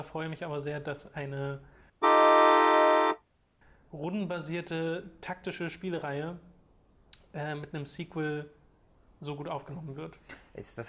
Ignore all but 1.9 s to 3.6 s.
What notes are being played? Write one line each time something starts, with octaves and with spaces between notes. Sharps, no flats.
D#4 F4 G4 A4 D#5 D6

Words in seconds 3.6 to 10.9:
rundenbasierte taktische Spielereihe äh, mit einem Sequel so gut aufgenommen wird. Das